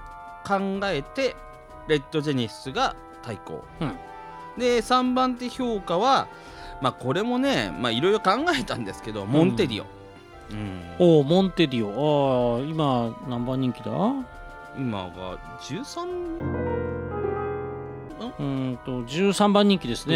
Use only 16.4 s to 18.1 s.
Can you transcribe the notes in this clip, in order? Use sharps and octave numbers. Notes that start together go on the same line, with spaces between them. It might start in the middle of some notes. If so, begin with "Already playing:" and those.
Already playing: F1 F2 D3 F3 A#3 C5
B4
A#4
G#4
G4
G#4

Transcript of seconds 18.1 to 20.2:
うーんと13番人気ですね。